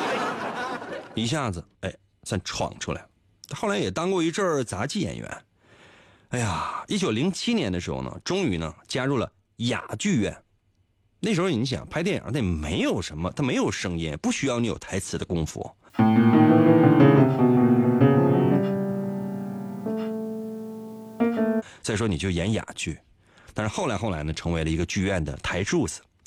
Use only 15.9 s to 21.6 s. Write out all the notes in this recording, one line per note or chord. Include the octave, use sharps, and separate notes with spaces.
A2
A#2
D#3
E3
E3
D3
C#3
C3
B2
B2
A#2
B2
C#3
F3
F#3
G3
A3
A#3
A3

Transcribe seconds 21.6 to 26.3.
再说你就演哑剧。但是后来后来呢，成为了一个剧院的台柱子，